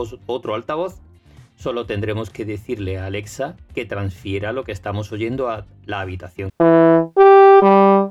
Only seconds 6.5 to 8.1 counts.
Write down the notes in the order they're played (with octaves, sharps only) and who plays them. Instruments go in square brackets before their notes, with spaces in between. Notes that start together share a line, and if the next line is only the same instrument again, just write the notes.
[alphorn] E3
G4
G3